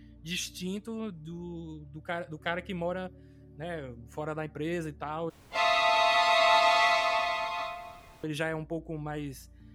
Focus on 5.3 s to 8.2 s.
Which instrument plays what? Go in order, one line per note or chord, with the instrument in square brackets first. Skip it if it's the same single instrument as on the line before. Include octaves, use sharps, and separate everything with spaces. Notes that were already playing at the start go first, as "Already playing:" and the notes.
[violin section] E5 F5 A5 C6 C#6 D#6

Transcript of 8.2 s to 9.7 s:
Ele já é um pouco mais